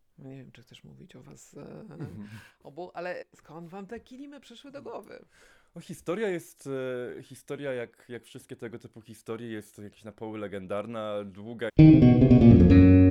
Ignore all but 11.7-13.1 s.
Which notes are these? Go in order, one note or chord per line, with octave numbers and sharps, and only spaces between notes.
D#3
C3
B2
C3
B2
A#2
F#2
F2
F#2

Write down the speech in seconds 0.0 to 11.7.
No nie wiem, czy chcesz mówić o was e, obu, ale skąd wam te kilimy przyszły do głowy? No, historia jest, e, historia jak, jak wszystkie tego typu historie jest jakaś na poły legendarna, długa